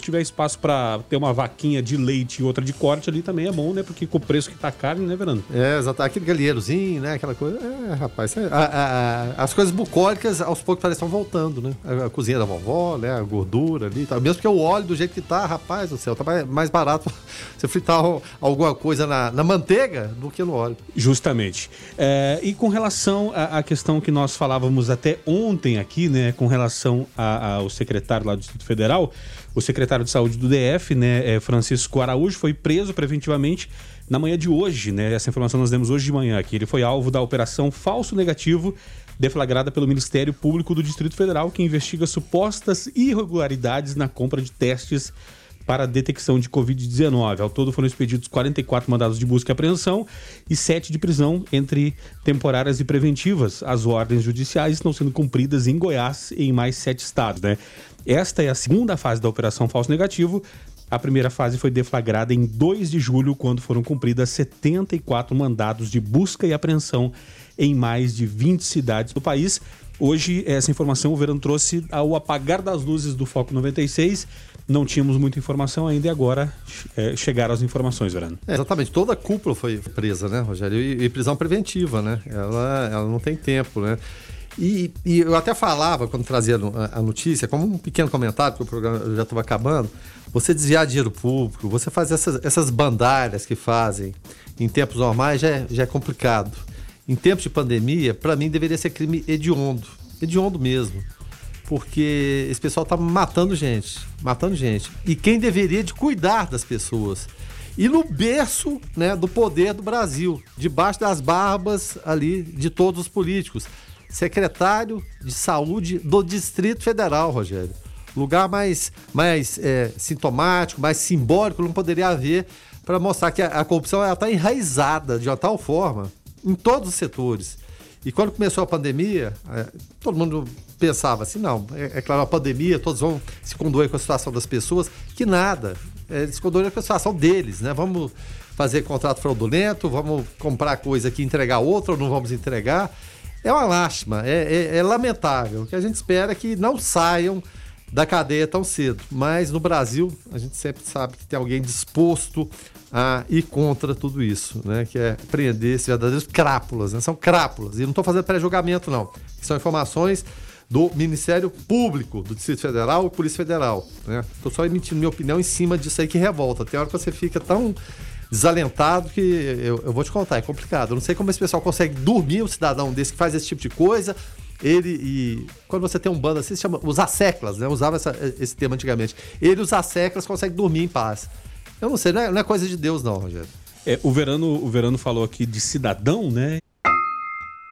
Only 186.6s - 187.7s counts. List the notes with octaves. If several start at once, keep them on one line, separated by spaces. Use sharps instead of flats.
D#6 E6 C7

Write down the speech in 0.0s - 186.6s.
Se tiver espaço para ter uma vaquinha de leite e outra de corte ali também é bom, né? Porque com o preço que tá carne, né, Verano? É, exato. Aquele galinheirozinho, né? Aquela coisa. É, rapaz, é, a, a, as coisas bucólicas aos poucos parecem estão voltando, né? A, a, cozinha da vovó, né? A gordura ali, tá? mesmo que o óleo do jeito que tá, rapaz do céu, tá mais, mais barato você fritar alguma coisa na, na, manteiga do que no óleo. Justamente. É, e com relação à questão que nós falávamos até ontem aqui, né? Com relação ao secretário secretário lá do Distrito Federal, o secretário de Saúde do DF, né, é, Francisco Araújo, foi preso preventivamente na manhã de hoje, né? Essa informação nós demos hoje de manhã aqui. Ele foi alvo da operação Falso Negativo, deflagrada pelo Ministério Público do Distrito Federal, que investiga supostas irregularidades na compra de testes para a detecção de Covid-19. Ao todo foram expedidos 44 mandados de busca e apreensão e 7 de prisão entre temporárias e preventivas. As ordens judiciais estão sendo cumpridas em Goiás e em mais sete estados. Né? Esta é a segunda fase da Operação Falso Negativo. A primeira fase foi deflagrada em 2 de julho, quando foram cumpridas 74 mandados de busca e apreensão em mais de 20 cidades do país. Hoje, essa informação o Verão trouxe ao apagar das luzes do Foco 96 não tínhamos muita informação ainda e agora é, chegaram as informações, Verano. É, exatamente, toda a cúpula foi presa, né, Rogério? E, e, prisão preventiva, né? Ela, ela não tem tempo, né? E, e eu até falava, quando trazia a, notícia, como um pequeno comentário, porque o programa já estava acabando, você desviar dinheiro público, você fazer essas, essas que fazem em tempos normais já é, já é complicado. Em tempos de pandemia, para mim deveria ser crime hediondo, hediondo mesmo porque esse pessoal tá matando gente, matando gente. E quem deveria de cuidar das pessoas? E no berço, né, do poder do Brasil, debaixo das barbas ali de todos os políticos, secretário de saúde do Distrito Federal, Rogério. Lugar mais, mais é, sintomático, mais simbólico não poderia haver para mostrar que a, a corrupção está enraizada de uma tal forma em todos os setores. E quando começou a pandemia, é, todo mundo pensava assim, não, é, é, claro, a pandemia, todos vão se condoer com a situação das pessoas, que nada, é, se condoer com a situação deles, né? Vamos fazer contrato fraudulento, vamos comprar coisa aqui, entregar outra ou não vamos entregar. É uma lástima, é, é, é lamentável. O que a gente espera é que não saiam da cadeia tão cedo. Mas no Brasil, a gente sempre sabe que tem alguém disposto a ir contra tudo isso, né? Que é prender esses verdadeiros crápulas, né? São crápulas. E não estou fazendo pré-julgamento, não. São informações do Ministério Público do Distrito Federal e Polícia Federal. Né? Estou só emitindo minha opinião em cima disso aí que revolta. Tem hora que você fica tão desalentado que eu, eu vou te contar, é complicado. Eu não sei como esse pessoal consegue dormir, um cidadão desse que faz esse tipo de coisa. Ele e. Quando você tem um bando assim, se chama. Os asseclas, né? Usava essa, esse termo antigamente. Ele e os asseclas conseguem dormir em paz. Eu não sei, não é, não é coisa de Deus, não, Rogério. É, o, Verano, o Verano falou aqui de cidadão, né?